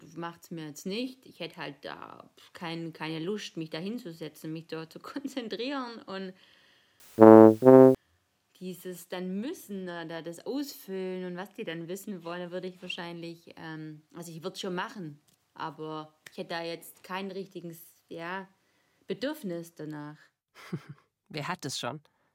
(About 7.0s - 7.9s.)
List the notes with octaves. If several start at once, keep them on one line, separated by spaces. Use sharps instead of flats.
A2
C3